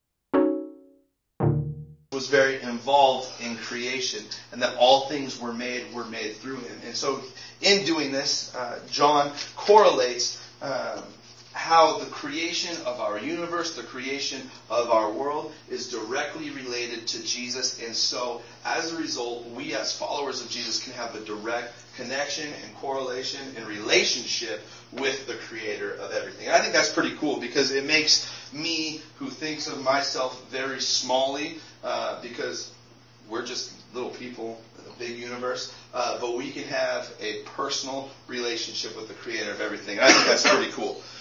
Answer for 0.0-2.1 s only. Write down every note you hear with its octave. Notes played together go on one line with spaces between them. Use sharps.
C#4 D#4 F#4 A4 C#5
D#2 A#2 D3 D#3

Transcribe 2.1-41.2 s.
was very involved in creation, and that all things were made, were made through him. And so in doing this, uh, John correlates um, how the creation of our universe, the creation of our world, is directly related to Jesus. And so, as a result, we as followers of Jesus can have a direct connection and correlation and relationship with the creator of everything. I think that's pretty cool because it makes me, who thinks of myself very smallly, uh, because we're just little people in a big universe, uh, but we can have a personal relationship with the creator of everything. And I think that's pretty cool.